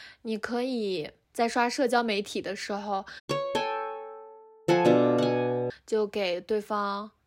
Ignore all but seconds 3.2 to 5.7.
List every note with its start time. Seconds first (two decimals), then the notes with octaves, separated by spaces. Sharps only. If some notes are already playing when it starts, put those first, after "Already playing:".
3.29 C#5 C#6
3.55 A4 G5 G#5
4.68 F3 A4 F#5 G#5
4.85 B2 D4 F4
5.18 F#5 G#5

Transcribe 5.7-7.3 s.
就给对方